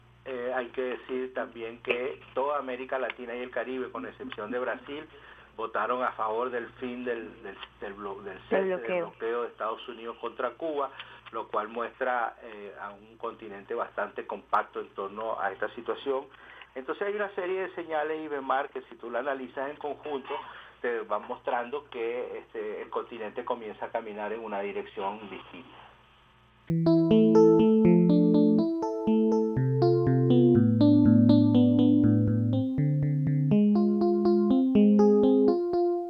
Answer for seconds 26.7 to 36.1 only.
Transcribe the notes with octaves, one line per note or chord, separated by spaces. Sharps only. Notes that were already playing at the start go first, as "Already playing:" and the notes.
Already playing: E3
E4
A3
A4
A3
F3
D4
D4
E4
A4
A3
A4
C3
F4
C3
B3
A2
D4
A2
D4
B3
B3
A2
A2
C4
D3
D3
D3
G#3
F4
F4
F4
C4
G#3
G#4
C4
F4
F4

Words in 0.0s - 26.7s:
eh, hay que decir también que toda América Latina y el Caribe, con excepción de Brasil, votaron a favor del fin del, del, del, bloqueo. de Estados Unidos contra Cuba, lo cual muestra eh, a un continente bastante compacto en torno a esta situación. Entonces hay una serie de señales, Ibemar, que si tú la analizas en conjunto, te van mostrando que este, el continente comienza a caminar en una dirección distinta.